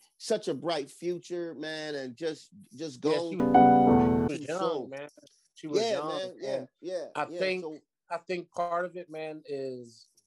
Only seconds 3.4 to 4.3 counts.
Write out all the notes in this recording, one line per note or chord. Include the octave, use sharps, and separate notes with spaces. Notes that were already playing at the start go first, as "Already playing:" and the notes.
Already playing: C#3 G3 B3
C#3 G3 B3 F#5
E2 B2 A3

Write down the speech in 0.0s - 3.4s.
such a bright future, man, and just just Yeah, gone